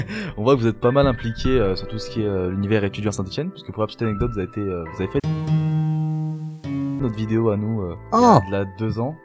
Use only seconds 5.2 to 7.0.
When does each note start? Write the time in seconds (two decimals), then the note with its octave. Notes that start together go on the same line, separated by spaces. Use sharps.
5.24 D#3
5.47 D#3
6.64 C#3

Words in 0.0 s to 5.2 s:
on voit que vous êtes pas mal impliqué euh, sur tout ce qui est euh, l'univers étudiant Saint-Etienne, puisque pour la petite anecdote, vous avez, été, euh, vous avez fait